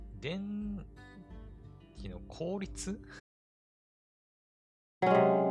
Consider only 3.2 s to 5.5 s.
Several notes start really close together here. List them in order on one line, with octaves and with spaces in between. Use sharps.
F#3 C#4 G#3 C3